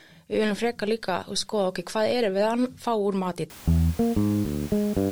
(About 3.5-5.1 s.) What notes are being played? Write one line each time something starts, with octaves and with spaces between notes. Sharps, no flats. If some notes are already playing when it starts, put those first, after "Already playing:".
E2
A#3
G#2
D2
G#3
G2